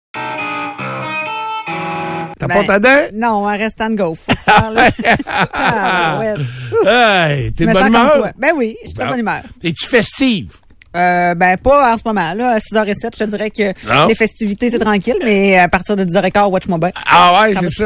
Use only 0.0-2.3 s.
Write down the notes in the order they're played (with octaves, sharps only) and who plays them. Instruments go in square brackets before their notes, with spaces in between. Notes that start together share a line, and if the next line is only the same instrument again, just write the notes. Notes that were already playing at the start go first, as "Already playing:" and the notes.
[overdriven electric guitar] D#4 A4
D4 G#4
C2
D#4
A4
E3 F#3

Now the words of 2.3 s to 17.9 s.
T'as Ben, pas ta dent? Non, un restant de go. Faut faire, là. Ah, ouais. Hey, t'es de bonne humeur? Ben oui, je suis de Bon. bonne humeur. Es-tu festive? Euh, ben pas en ce moment. Là, à 6h07, je te dirais que Non. les festivités, c'est tranquille, mais à partir de 10h15, watch-moi bien. Ah ouais, c'est ça.